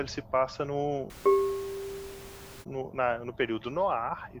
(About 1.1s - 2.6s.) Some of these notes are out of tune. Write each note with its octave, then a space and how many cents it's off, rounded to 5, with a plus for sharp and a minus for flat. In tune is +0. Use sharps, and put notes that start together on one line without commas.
G4 +5